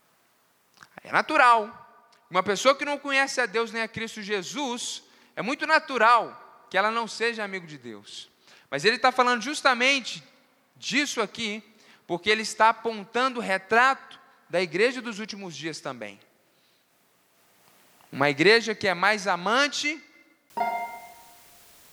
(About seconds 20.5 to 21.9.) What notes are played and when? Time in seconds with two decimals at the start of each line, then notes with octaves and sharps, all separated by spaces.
20.57 F5 A#5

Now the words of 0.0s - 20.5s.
É natural. Uma pessoa que não conhece a Deus nem a Cristo Jesus, é muito natural que ela não seja amigo de Deus. Mas ele está falando justamente disso aqui, porque ele está apontando o retrato da igreja dos últimos dias também. Uma igreja que é mais amante